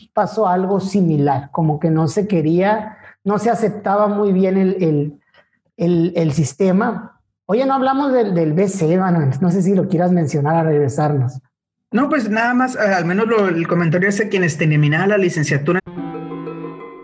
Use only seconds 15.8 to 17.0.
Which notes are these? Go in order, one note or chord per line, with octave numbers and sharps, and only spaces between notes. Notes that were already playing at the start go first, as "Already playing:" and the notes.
F3
E3 C#4
A#4
F#4
A#4
F#4
F#4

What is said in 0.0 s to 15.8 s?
pasó algo similar, como que no se quería, no se aceptaba muy bien el, el, el, sistema. Oye, no hablamos del, del BC, no sé si lo quieras mencionar a regresarnos. No, pues nada más, eh, al menos el comentario es que quienes terminaban la licenciatura